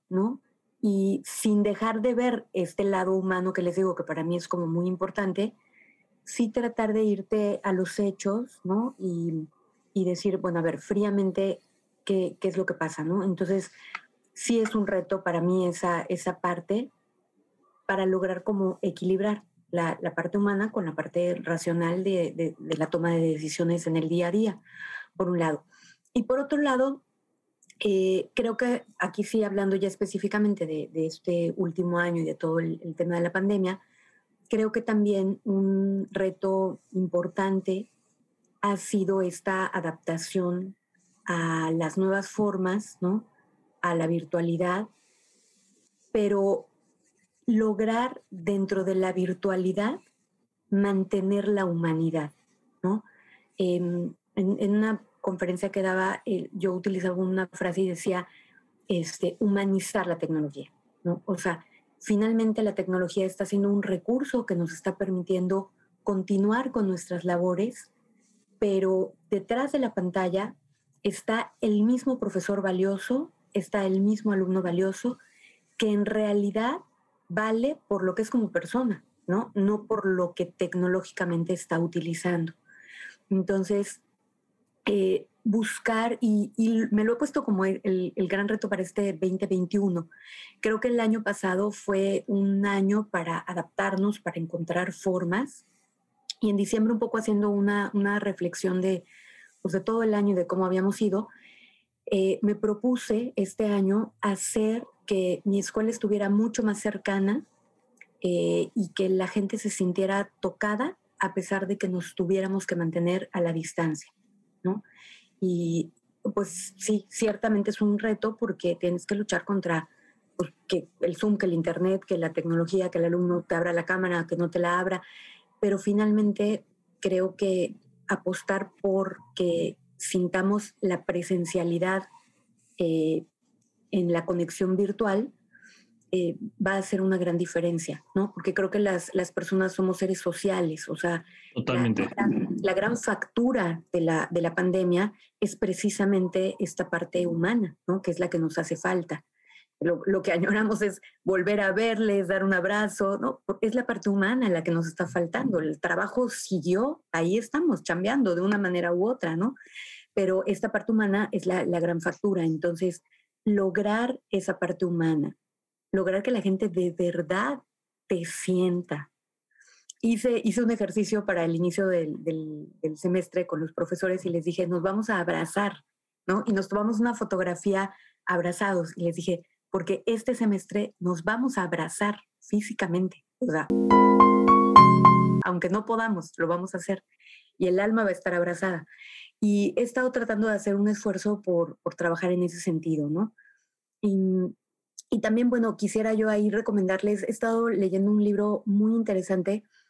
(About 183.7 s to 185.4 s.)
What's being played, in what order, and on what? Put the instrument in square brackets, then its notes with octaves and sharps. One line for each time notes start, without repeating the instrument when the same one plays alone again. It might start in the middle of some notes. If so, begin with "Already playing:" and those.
Already playing: [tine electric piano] G#3 C4 F4 A#4
[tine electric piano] G#3 C4 F4 A#4 [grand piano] B5
[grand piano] C6
C#6
[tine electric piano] C3 F3 G#3 C#4 F#4 [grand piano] C6
[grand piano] C6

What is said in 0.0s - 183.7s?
¿no? Y sin dejar de ver este lado humano que les digo que para mí es como muy importante, sí tratar de irte a los hechos, ¿no? Y, y decir, bueno, a ver, fríamente, ¿qué, ¿qué, es lo que pasa, ¿no? Entonces, sí es un reto para mí esa, esa parte para lograr como equilibrar la, la parte humana con la parte racional de, de, de la toma de decisiones en el día a día, por un lado. Y por otro lado, eh, creo que aquí sí, hablando ya específicamente de, este último año y de todo el, tema de la pandemia, creo que también un reto importante ha sido esta adaptación a las nuevas formas, ¿no? a la virtualidad, pero lograr dentro de la virtualidad mantener la humanidad. ¿no? en, en una conferencia que daba, eh, yo utilizaba una frase y decía, este, humanizar la tecnología, ¿no? O sea, finalmente la tecnología está siendo un recurso que nos está permitiendo continuar con nuestras labores, pero detrás de la pantalla está el mismo profesor valioso, está el mismo alumno valioso, que en realidad vale por lo que es como persona, ¿no? No por lo que tecnológicamente está utilizando. Entonces, eh, buscar, y, me lo he puesto como el, gran reto para este 2021. Creo que el año pasado fue un año para adaptarnos, para encontrar formas, y en diciembre un poco haciendo una, una reflexión de, pues, de todo el año y de cómo habíamos ido, eh, me propuse este año hacer que mi escuela estuviera mucho más cercana eh, y que la gente se sintiera tocada a pesar de que nos tuviéramos que mantener a la distancia. ¿No? Y pues sí, ciertamente es un reto porque tienes que luchar contra pues, que el Zoom, que el Internet, que la tecnología, que el alumno te abra la cámara, que no te la abra, pero finalmente creo que apostar por que sintamos la presencialidad eh, en la conexión virtual eh, va a ser una gran diferencia, ¿no? Porque creo que las, las personas somos seres sociales, o sea, Totalmente. La, gran factura de la, de la pandemia es precisamente esta parte humana, ¿no? Que es la que nos hace falta. lo, que añoramos es volver a verles, dar un abrazo, ¿no? Es la parte humana la que nos está faltando. El trabajo siguió, ahí estamos, chambeando de una manera u otra, ¿no? Pero esta parte humana es la, gran factura. Entonces, lograr esa parte humana, lograr que la gente de verdad te sienta. Hice, hice un ejercicio para el inicio del, semestre con los profesores y les dije, nos vamos a abrazar, ¿no? Y nos tomamos una fotografía abrazados y les dije, porque este semestre nos vamos a abrazar físicamente, o sea,